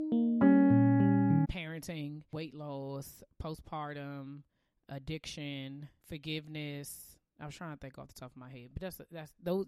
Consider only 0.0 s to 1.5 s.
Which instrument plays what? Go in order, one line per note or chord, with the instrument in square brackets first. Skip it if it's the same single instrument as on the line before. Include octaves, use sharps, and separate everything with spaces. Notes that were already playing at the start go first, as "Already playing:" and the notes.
Already playing: [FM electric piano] D#4
A#3
[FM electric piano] G3 [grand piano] C#4
[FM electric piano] A#2
G3
D#3